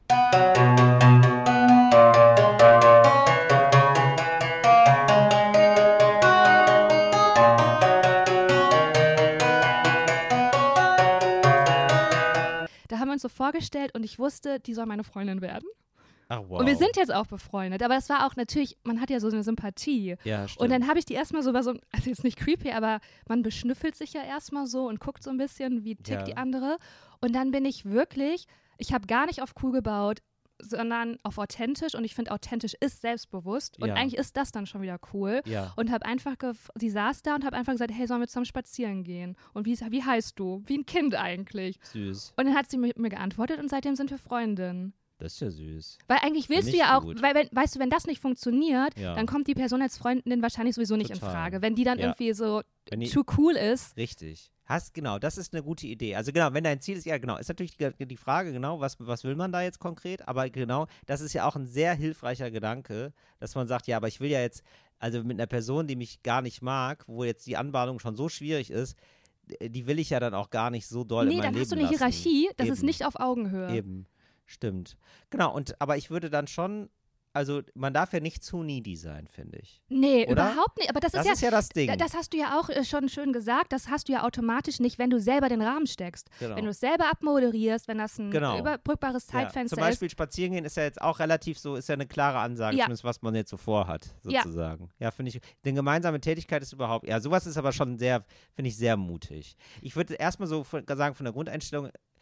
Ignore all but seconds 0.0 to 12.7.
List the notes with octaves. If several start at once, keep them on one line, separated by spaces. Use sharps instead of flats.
B3
F#3
B2
B2
B2
B2
B3
B3
A#2
A#2
G#3
A#2
A#2
C#4
E3
C#3
C#3
E3
E3
E3
A#3
C#3
G#3
G#3
D#4
G#3
G#3
F#4
D#4
G#3
D#4
G#4
A#2
D#4
F#3
F#3
F#3
C#4
D#3
D#3
D#3
B3
E3
E3
E3
B3
C#4
F#4
F#3
F#3
C#3
E3
D#4
E3
E3